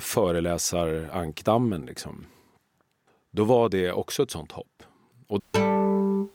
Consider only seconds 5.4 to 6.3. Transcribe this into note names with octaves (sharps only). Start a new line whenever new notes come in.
G3 A4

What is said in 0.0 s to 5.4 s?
föreläsarankdammen. Liksom. Då var det också ett sånt hopp. Och